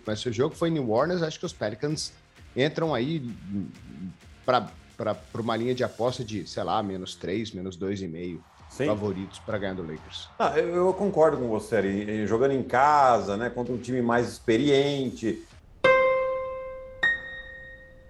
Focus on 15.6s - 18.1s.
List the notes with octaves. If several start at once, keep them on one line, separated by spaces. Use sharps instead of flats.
C5
A#6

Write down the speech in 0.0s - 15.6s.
Mas se o jogo foi em New Orleans, acho que os Pelicans entram aí para uma linha de aposta de, sei lá, menos 3, menos 2,5 favoritos para ganhar do Lakers. Ah, eu, eu, concordo com você, Ari. Jogando em casa, né, contra um time mais experiente,